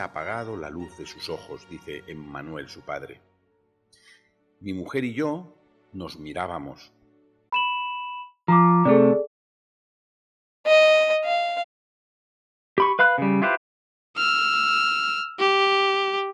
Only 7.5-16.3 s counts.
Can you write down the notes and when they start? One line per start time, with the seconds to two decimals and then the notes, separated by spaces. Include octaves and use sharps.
7.52 B5 E7 F#7
8.48 F3 A#5 D6
8.85 C3 A3 G#4 A4 D5
10.67 D#5
11.25 F5
12.78 G4 B5 C#6
12.99 B4 F5 B5 F#6
13.18 C#3 G3
13.42 E4 F4 G4 B4 C5
14.18 E6 F6
15.39 G4